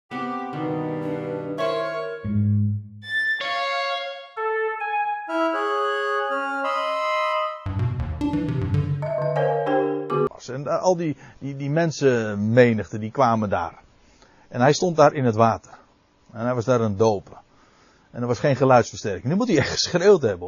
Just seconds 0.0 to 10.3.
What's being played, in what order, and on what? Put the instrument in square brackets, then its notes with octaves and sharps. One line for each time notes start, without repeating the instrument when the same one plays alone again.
[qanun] B3 C4 [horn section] G4
[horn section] G2 B2 [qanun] D#3
[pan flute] D4
[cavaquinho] E4 C5 [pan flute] A#4 [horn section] C#5
[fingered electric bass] G#2
[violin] A6
[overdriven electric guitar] C#5 [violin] F5
[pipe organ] A4
G#5
[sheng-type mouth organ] E4 E5 F6
G#4 C#5 F#6
C#4 F6
D#5 B5 C6 E6
[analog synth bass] G2
B2
D#2
D4
E3
C3
G2
D3
[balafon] D#5 E5
D3 D#5
A#4 C5 C#5 F5 G#5
D4 G4 A#4 C5 G5
D3 B3 F#4 G#4 D6